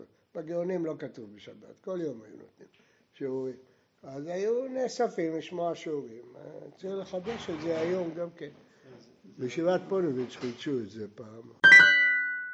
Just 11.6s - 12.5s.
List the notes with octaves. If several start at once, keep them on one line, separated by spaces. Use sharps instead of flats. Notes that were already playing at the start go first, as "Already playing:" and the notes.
G6
B6
F#6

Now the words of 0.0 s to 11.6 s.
בגאונים לא כתוב בשבת, כל יום היו נותנים שיעורים. אז היו נאספים לשמוע שיעורים. צריך לחדש את זה היום גם כן. בישיבת פוניביץ' חידשו את זה פעם.